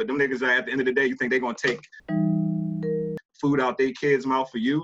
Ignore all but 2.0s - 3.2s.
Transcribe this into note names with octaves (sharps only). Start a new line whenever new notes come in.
E3 G3 D#4
A#4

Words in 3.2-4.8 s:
food out their kids' mouth for you?